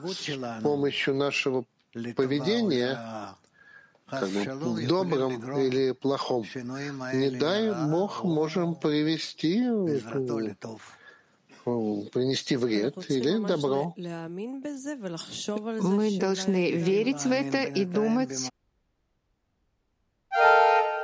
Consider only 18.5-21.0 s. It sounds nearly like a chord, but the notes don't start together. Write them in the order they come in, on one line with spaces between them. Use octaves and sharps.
G5 F5 A#4 D#5 A4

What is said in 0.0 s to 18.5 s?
с помощью нашего поведения, как бы, добром или плохом, не дай Бог, можем привести принести вред или добро. Мы должны верить в это и думать